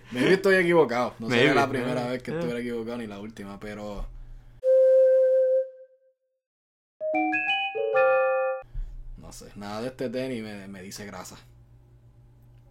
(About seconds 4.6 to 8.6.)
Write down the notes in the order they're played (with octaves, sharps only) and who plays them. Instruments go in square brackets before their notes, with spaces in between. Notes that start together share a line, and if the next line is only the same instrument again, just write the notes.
[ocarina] C5
[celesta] D#5
D#4 F#5 D7
G#6 D#7 E7
G5 D#7 F#7
A4 A#4 C#5
C5 G5 D6 F6 A6 D#7